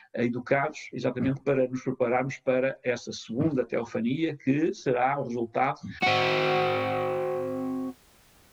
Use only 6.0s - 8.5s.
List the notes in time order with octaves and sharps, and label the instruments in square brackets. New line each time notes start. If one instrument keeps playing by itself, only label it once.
[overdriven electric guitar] C4 F#4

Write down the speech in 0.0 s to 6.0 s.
educados exatamente para nos prepararmos para essa segunda teofania que será o resultado